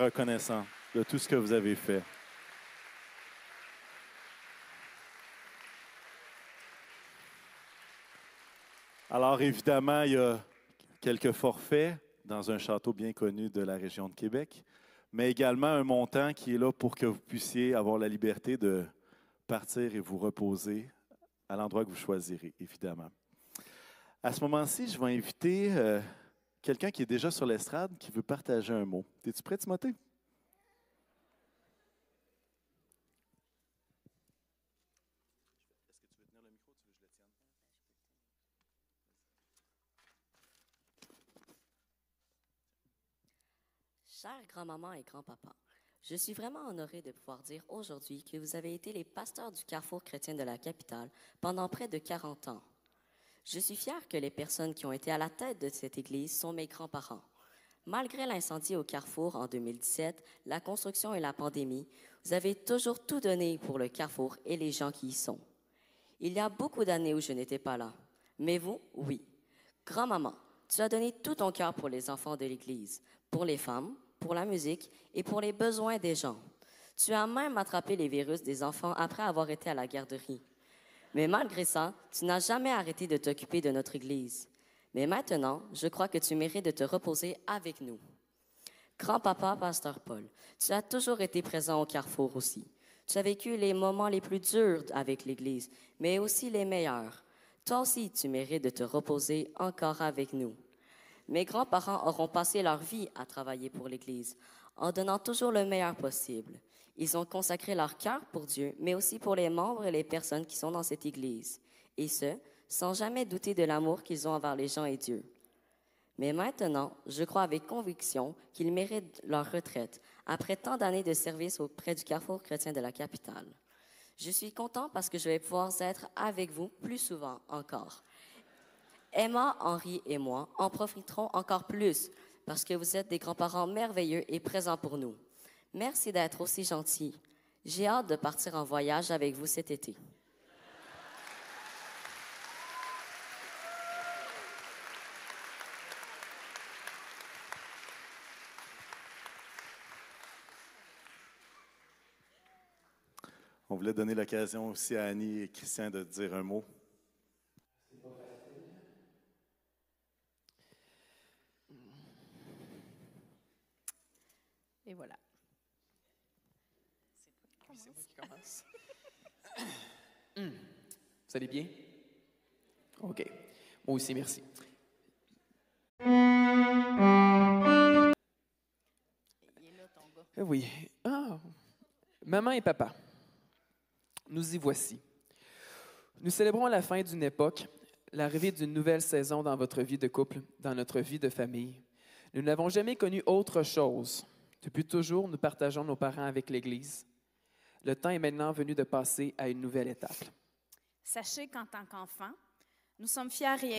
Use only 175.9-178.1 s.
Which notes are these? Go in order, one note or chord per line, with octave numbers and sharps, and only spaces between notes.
B3
G3
D4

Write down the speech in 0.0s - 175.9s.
reconnaissant de tout ce que vous avez fait. Alors évidemment, il y a quelques forfaits dans un château bien connu de la région de Québec, mais également un montant qui est là pour que vous puissiez avoir la liberté de partir et vous reposer à l'endroit que vous choisirez, évidemment. À ce moment-ci, je vais inviter euh, quelqu'un qui est déjà sur l'estrade qui veut partager un mot. Es-tu prêt, Timothée? Chère grand-maman et grand-papa, je suis vraiment honorée de pouvoir dire aujourd'hui que vous avez été les pasteurs du Carrefour chrétien de la capitale pendant près de 40 ans. Je suis fière que les personnes qui ont été à la tête de cette église sont mes grands-parents. Malgré l'incendie au Carrefour en 2017, la construction et la pandémie, vous avez toujours tout donné pour le Carrefour et les gens qui y sont. Il y a beaucoup d'années où je n'étais pas là. Mais vous, oui. Grand-maman, tu as donné tout ton cœur pour les enfants de l'Église, pour les femmes, pour la musique et pour les besoins des gens. Tu as même attrapé les virus des enfants après avoir été à la garderie. Mais malgré ça, tu n'as jamais arrêté de t'occuper de notre Église. Mais maintenant, je crois que tu mérites de te reposer avec nous. Grand-papa, pasteur Paul, tu as toujours été présent au carrefour aussi. Tu as vécu les moments les plus durs avec l'Église, mais aussi les meilleurs. Toi aussi, tu mérites de te reposer encore avec nous. Mes grands-parents auront passé leur vie à travailler pour l'Église, en donnant toujours le meilleur possible. Ils ont consacré leur cœur pour Dieu, mais aussi pour les membres et les personnes qui sont dans cette Église, et ce, sans jamais douter de l'amour qu'ils ont envers les gens et Dieu. Mais maintenant, je crois avec conviction qu'ils méritent leur retraite après tant d'années de service auprès du carrefour chrétien de la capitale. Je suis content parce que je vais pouvoir être avec vous plus souvent encore. Emma, Henri et moi en profiterons encore plus parce que vous êtes des grands-parents merveilleux et présents pour nous. Merci d'être aussi gentils. J'ai hâte de partir en voyage avec vous cet été. On voulait donner l'occasion aussi à Annie et Christian de dire un mot. Et voilà. C'est moi qui commence. Hum. Vous allez bien? OK. Moi aussi, merci.